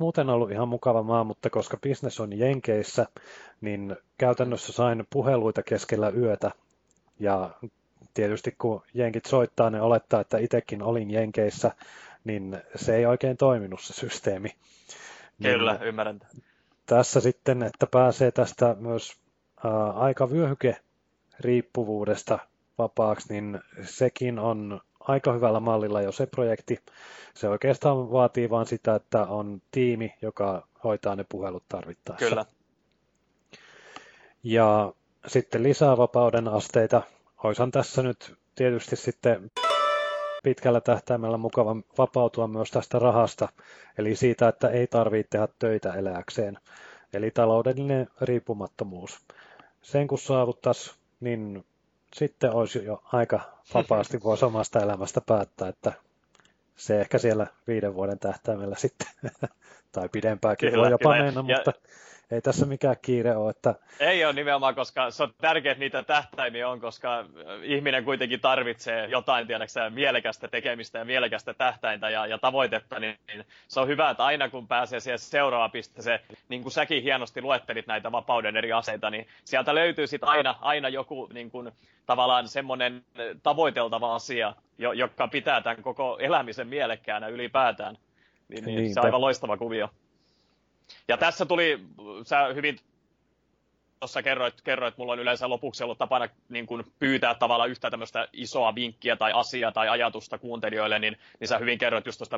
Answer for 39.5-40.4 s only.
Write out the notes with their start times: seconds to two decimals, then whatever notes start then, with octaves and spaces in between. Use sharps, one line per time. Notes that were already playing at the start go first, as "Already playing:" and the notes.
39.57 B4
39.63 E5
39.70 D5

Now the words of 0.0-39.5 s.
muuten ollut ihan mukava maa, mutta koska business on Jenkeissä, niin käytännössä sain puheluita keskellä yötä. Ja tietysti kun Jenkit soittaa, ne olettaa, että itsekin olin Jenkeissä, niin se ei oikein toiminut se systeemi. Kyllä, niin ymmärrän. Tässä sitten, että pääsee tästä myös aika vyöhyke riippuvuudesta vapaaksi, niin sekin on aika hyvällä mallilla jo se projekti. Se oikeastaan vaatii vain sitä, että on tiimi, joka hoitaa ne puhelut tarvittaessa. Kyllä. Ja sitten lisää vapauden asteita. Oisan tässä nyt tietysti sitten